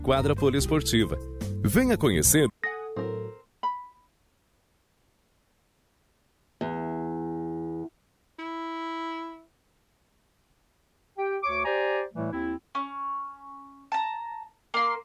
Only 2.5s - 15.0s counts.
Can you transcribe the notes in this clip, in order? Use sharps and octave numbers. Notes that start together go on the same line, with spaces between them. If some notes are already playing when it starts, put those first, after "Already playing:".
A4 F#5 G#5 D#6 A#6
A2 F#3 C4 A#4
B5
E2
E4
G4 G5
D2 C#5 C#6 D6
G4 C5 D5 G#5 A#5
A2 E3 G3 A3
D#2 C4 E4
C#4
A5 A#5
A#3 C6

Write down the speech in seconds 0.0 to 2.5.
quadra poliesportiva. Venha conhecer